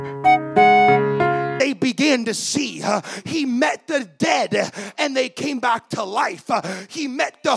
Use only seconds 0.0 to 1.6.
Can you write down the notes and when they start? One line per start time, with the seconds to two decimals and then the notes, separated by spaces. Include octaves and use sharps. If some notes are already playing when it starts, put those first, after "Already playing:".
Already playing: C#3
0.24 D#4 F#5
0.56 G#3 F#5
0.88 C#3
1.20 F4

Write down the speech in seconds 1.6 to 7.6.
they began to see. He met the dead and they came back to life. He met the